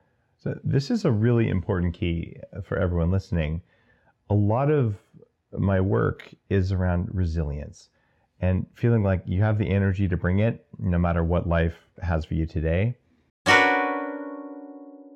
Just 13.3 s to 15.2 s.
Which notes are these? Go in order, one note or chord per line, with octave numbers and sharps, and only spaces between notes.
C#4 D4 F#4 A#4 B4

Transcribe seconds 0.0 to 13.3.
So this is a really important key for everyone listening. A lot of my work is around resilience and feeling like you have the energy to bring it no matter what life has for you today